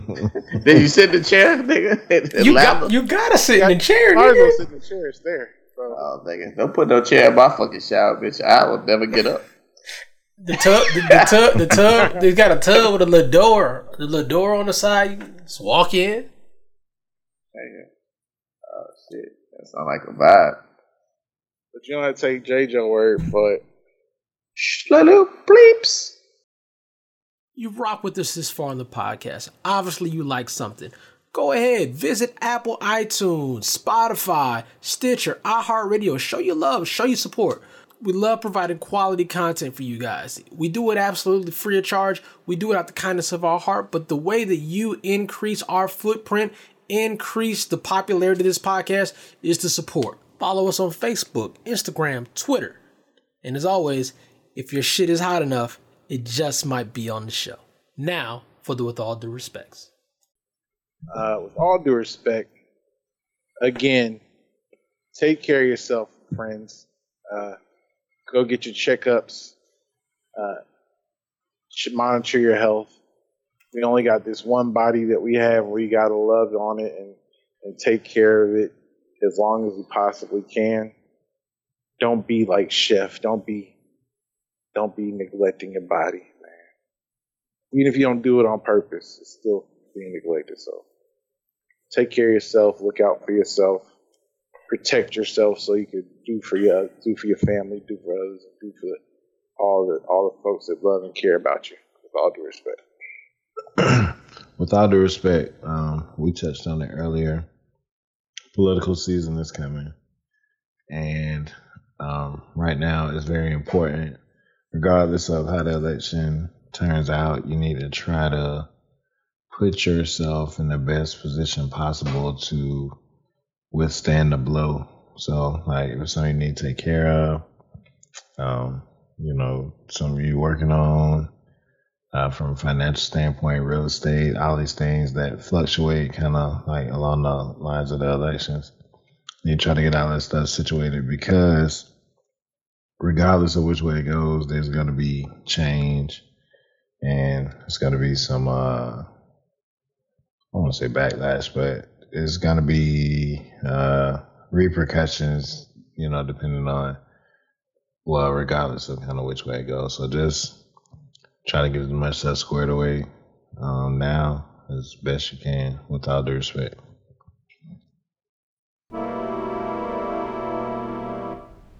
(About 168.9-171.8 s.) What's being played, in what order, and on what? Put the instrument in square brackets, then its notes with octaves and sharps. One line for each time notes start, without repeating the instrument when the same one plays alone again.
[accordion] B2 G3 A3 A#3 E4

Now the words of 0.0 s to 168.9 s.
Then you sit in the chair, nigga. and- and You got you gotta sit in the chair, Might as well nigga. sit in the chair. It's there. So, Oh, nigga, don't put no chair in my fucking shower, bitch. I will never get up. The tub, the, the tub, the tub. They got a tub with a little door, the little door on the side. You just walk in. Nigga. Oh uh, shit, that sound like a vibe. but you don't have to take JJ word for it. Shh, little bleeps. You rock with us this far in the podcast. Obviously, you like something. Go ahead, visit Apple, iTunes, Spotify, Stitcher, iHeartRadio. Show your love, show your support. We love providing quality content for you guys. We do it absolutely free of charge. We do it out the kindness of our heart. But the way that you increase our footprint, increase the popularity of this podcast, is to support. Follow us on Facebook, Instagram, Twitter. And as always, if your shit is hot enough, it just might be on the show. Now, for the with all due respects. Uh, with all due respect, again, take care of yourself, friends. Uh, go get your checkups. Uh, should monitor your health. We only got this one body that we have. We got to love on it and, and take care of it as long as we possibly can. Don't be like Chef. Don't be don't be neglecting your body, man. Even if you don't do it on purpose, it's still being neglected. So take care of yourself. Look out for yourself. Protect yourself so you can do for your do for your family, do for others, do for all the all the folks that love and care about you. With all due respect. With all due respect, um, we touched on it earlier. Political season is coming, and um, right now it's very important. Regardless of how the election turns out, you need to try to put yourself in the best position possible to withstand the blow. So, like, if it's something you need to take care of, um, you know, something you're working on, uh, from a financial standpoint, real estate, all these things that fluctuate kind of like along the lines of the elections. You try to get all that stuff situated because regardless of which way it goes, there's going to be change and it's going to be some, uh, I want to say backlash, but it's going to be uh, repercussions, you know, depending on, well, regardless of kind of which way it goes. So just try to get as much of that squared away um, now as best you can with all due respect.